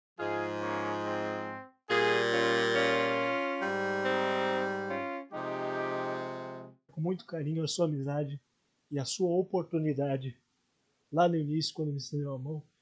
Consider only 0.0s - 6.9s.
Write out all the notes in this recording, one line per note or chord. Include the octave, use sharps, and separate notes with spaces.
G#2 F3 G#3 F4 G#4
A#3 C#4
C4
A#2 G3 F4 G#4
C#4 F4
C#4 F4
G#2 G3
C4 D#4
C#4 F4
C3 F3 G#3 D#4 G4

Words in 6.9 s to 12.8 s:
com muito carinho a sua amizade e a sua oportunidade lá no início, quando me estendeu a mão